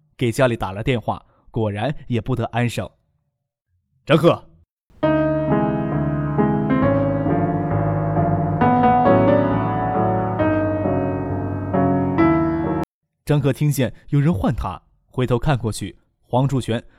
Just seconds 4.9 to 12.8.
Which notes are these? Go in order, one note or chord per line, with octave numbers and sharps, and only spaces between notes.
D2 D#4
C3 E3 G#3
D2
C3 E3 G#3
C4
G#1 C#4
G2 D3 F3
G#1
G2 D3 F3
A1 B3
B3
A2 F#3 C#4
D4
A1
A2 F#3
G1 D#4
F#2 C#3 F#3
G1
F#2 C#3 F#3
D#2 E4
D#3 F#3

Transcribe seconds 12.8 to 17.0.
张克听见有人唤他，回头看过去，黄柱全